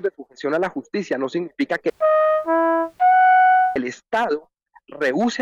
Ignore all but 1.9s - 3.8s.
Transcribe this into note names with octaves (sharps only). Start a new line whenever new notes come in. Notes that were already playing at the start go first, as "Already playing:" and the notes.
D#5
E4
F#5